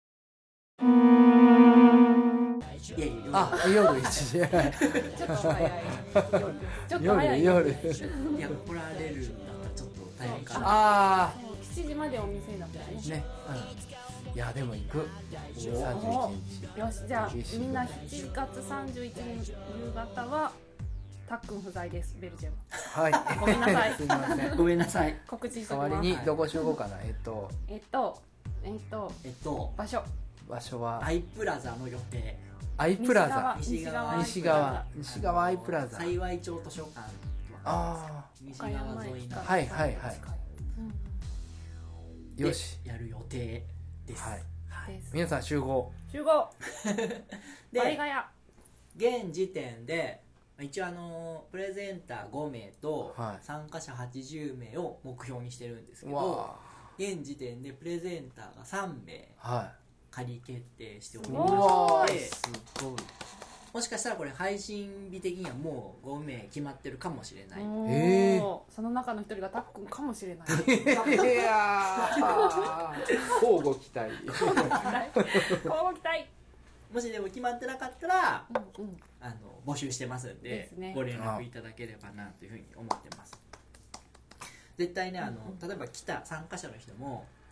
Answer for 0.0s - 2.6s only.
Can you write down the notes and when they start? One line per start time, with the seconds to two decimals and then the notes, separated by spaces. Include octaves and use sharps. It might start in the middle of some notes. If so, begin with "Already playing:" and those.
0.82 A#3 B3